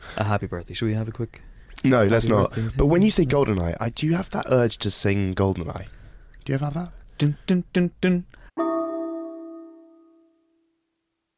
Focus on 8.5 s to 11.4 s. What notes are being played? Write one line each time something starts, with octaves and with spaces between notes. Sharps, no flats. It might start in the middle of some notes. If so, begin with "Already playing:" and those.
D4 E4 G4 E5 D#6